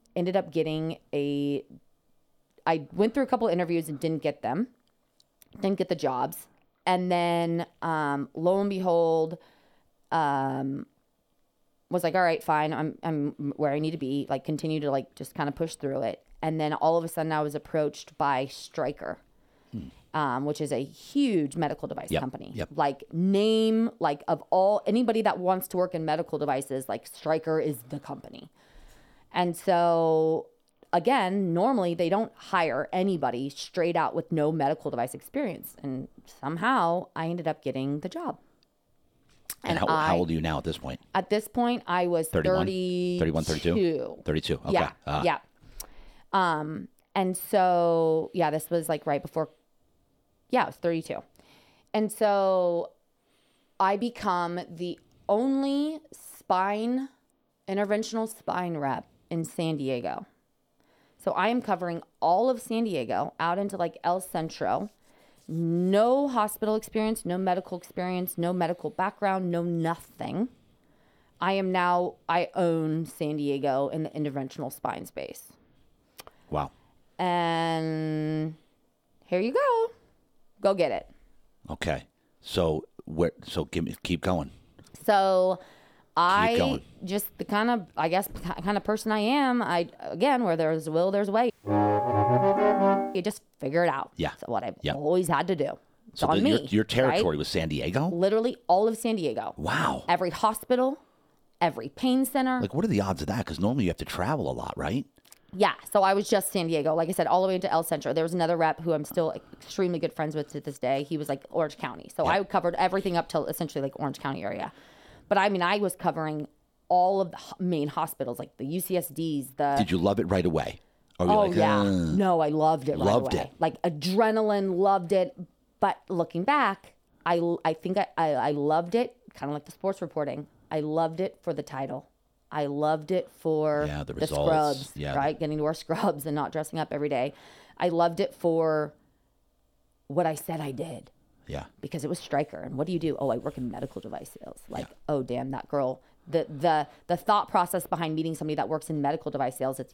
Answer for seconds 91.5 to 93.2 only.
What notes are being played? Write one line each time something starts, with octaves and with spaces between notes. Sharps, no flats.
G#2 G4 D5 G#5
B2
G#2 G4 D5 G#5
B2
G3
G#3 B3 D#4 G4 D5 G5
G3